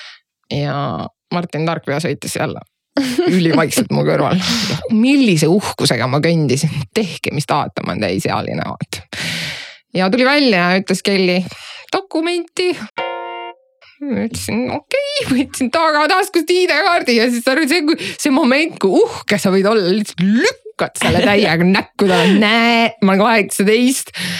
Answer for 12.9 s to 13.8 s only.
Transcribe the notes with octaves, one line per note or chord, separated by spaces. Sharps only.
F4 A#4 C5 C#5 F#5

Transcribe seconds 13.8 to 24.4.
ütlesin okei. Okay,, võtsin tagataskust ID-kaardi ja siis oli see, see moment, kui uhke sa võid olla, lihtsalt lükkad selle täiega näkku talle, näe, ma olen kaheksateist.